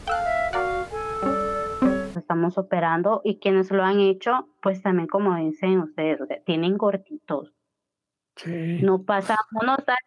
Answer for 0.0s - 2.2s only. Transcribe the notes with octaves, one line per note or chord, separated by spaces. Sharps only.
A4 F5 G5 E6 F#6
E5
F#4 A#4 D5 F5 F#5
A4 G#5
G3 C#4 D5
G3 C4 C#5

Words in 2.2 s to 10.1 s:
estamos operando y quienes lo han hecho, pues también como dicen ustedes, o sea, tienen gorditos. No pasa, no nos da